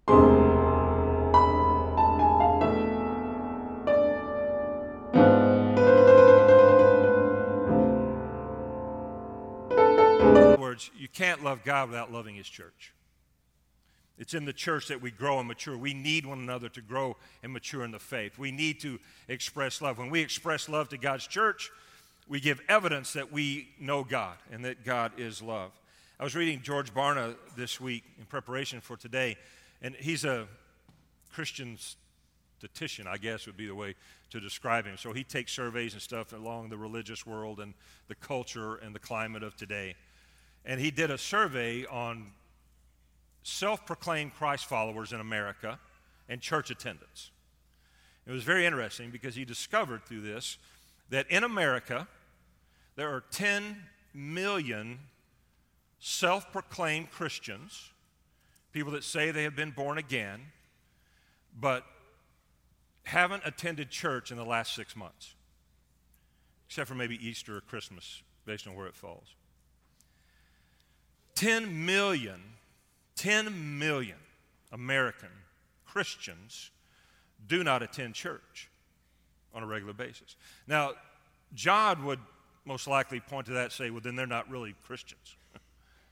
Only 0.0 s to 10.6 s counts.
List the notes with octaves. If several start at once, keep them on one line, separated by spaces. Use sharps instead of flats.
E1 D2 C3 G#3 C6
B5
A5
G#5
F5
E2 B2 A3 E5
D5
G#2 F3 B3
B4
C5
B4
C5
B4
C5
B4
C5
B4
C5
B4
B4
D2 C3 F3
B4
A4
A4
D2 C3 G#3 B4
D5